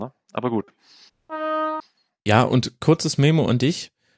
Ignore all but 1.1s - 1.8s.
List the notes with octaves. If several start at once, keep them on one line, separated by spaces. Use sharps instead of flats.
D#4